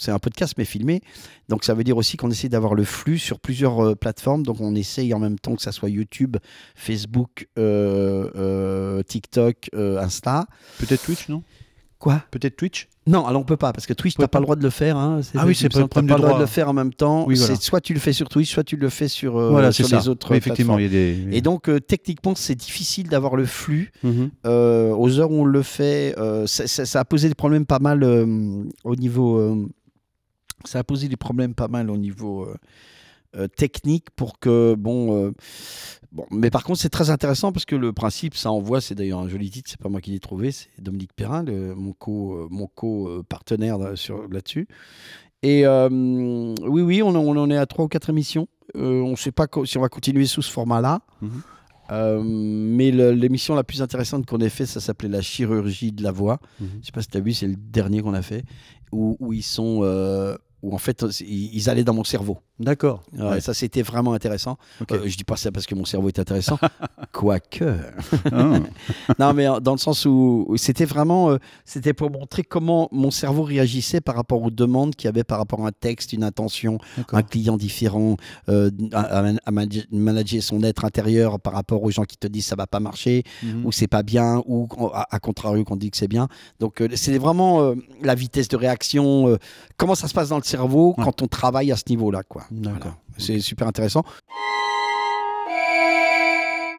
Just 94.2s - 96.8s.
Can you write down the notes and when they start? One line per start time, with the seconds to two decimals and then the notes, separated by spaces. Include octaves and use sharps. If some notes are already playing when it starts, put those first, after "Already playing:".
94.35 G#4 A#5 C6 B6
95.49 E4 F5 F#5 C#7 D7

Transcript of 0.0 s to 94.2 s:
C'est un podcast mais filmé, donc ça veut dire aussi qu'on essaie d'avoir le flux sur plusieurs euh, plateformes. Donc on essaye en même temps que ça soit YouTube, Facebook, TikTok, Insta. Peut-être Twitch, non? Quoi? Peut-être Twitch? Non, alors on peut pas parce que Twitch Pouvez t'as pas pas le droit de le faire. Hein, Ah oui, c'est pas le problème pas de le droit de le faire en même temps. Oui, voilà. C'est soit tu le fais sur Twitch, soit tu le fais sur, euh, Voilà, sur les ça. autres. Oui, effectivement, il y a des. Et donc euh, techniquement c'est difficile d'avoir le flux Mhm. euh, aux heures où on le fait. ça, ça- ça a posé des problèmes pas mal au niveau. ça a posé des problèmes pas mal au niveau. Euh, technique pour que bon euh, bon mais par contre c'est très intéressant parce que le principe ça envoie c'est d'ailleurs un joli titre c'est pas moi qui l'ai trouvé c'est Dominique Perrin le- mon co euh, mon co partenaire là- sur là-dessus et euh, oui oui on, en- on en est à trois ou quatre émissions on sait pas si on va continuer sous ce format là Mhm. Mais le- l'émission la plus intéressante qu'on ait fait ça s'appelait la chirurgie de la voix Mhm. je sais pas si tu as vu c'est le dernier qu'on a fait où, où ils sont où en fait ils allaient dans mon cerveau D'accord. Ouais, Ouais. Ça, c'était vraiment intéressant. Ok. Euh, je dis pas ça parce que mon cerveau est intéressant, quoique. Ah. non, mais euh, dans le sens où, c'était vraiment, euh, c'était pour montrer comment mon cerveau réagissait par rapport aux demandes qu'il y avait par rapport à un texte, une intention, un client différent, euh, à, à- à manag- manager son être intérieur par rapport aux gens qui te disent ça va pas marcher, Mhm. ou c'est pas bien, ou à, contrario qu'on dit que c'est bien. Donc c'est vraiment la vitesse de réaction, comment ça se passe dans le cerveau Ouais. quand on travaille à ce niveau-là, quoi. Voilà. C'est super intéressant.